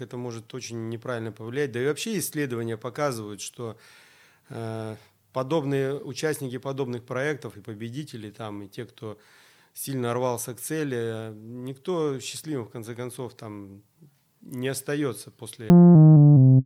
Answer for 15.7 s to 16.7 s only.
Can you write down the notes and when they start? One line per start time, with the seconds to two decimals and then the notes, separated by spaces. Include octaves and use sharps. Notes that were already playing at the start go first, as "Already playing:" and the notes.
Already playing: F3
15.95 D#3
16.16 D3
16.37 C3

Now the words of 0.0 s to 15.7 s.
это может очень неправильно повлиять. Да и вообще исследования показывают, что э, подобные участники подобных проектов и победители там, и те, кто сильно рвался к цели, никто счастливым, в конце концов, там не остается после